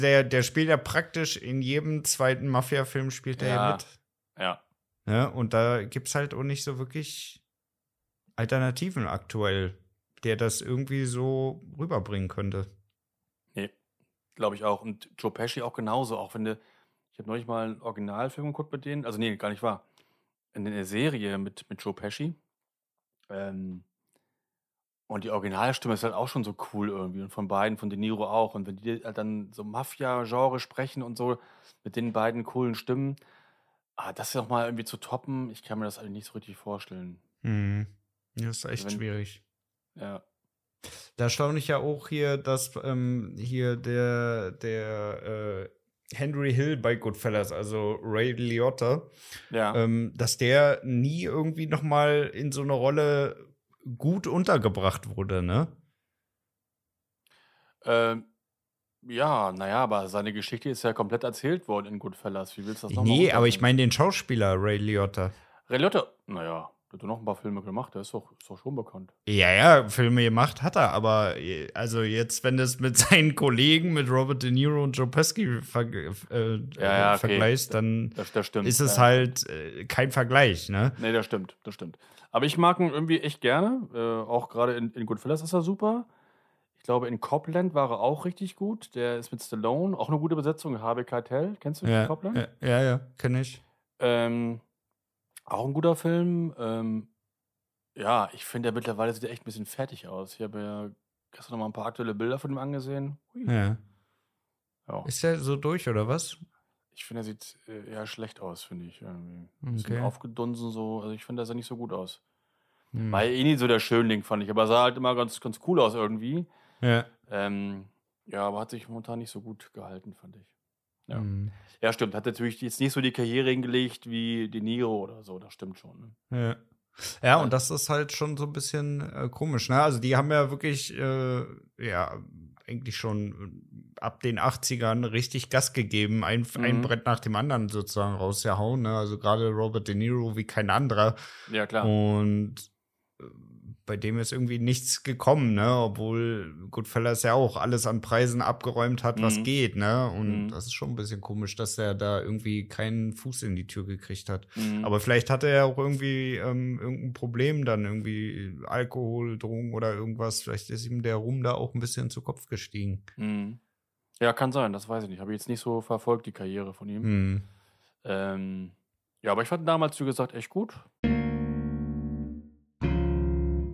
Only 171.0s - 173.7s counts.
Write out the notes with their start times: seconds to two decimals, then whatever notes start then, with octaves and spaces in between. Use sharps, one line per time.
171.04 D2 A#3
172.81 G#1 C#2 C#3 F3